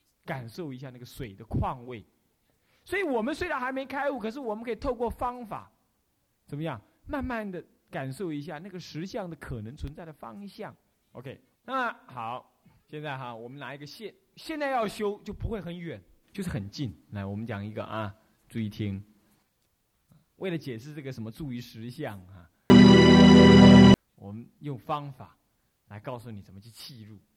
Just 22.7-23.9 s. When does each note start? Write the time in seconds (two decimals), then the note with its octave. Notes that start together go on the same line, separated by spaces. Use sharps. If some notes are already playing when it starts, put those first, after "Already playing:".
Already playing: E2 B2 G3 B5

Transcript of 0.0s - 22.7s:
感受一下那个水的况味？所以我们虽然还没开悟，可是我们可以透过方法。怎么样？慢慢的感受一下那个实相的可能存在的方向。OK，那好，现在哈，我们拿一个线，现在要修就不会很远，就是很近。来，我们讲一个啊，注意听。为了解释这个什么助于实相啊，